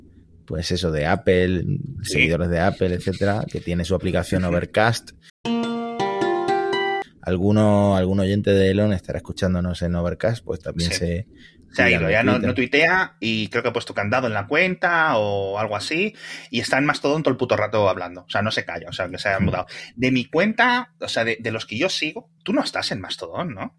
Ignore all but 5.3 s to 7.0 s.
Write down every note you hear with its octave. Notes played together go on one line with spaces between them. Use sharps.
A#3
F5
G3
F4
G4
B5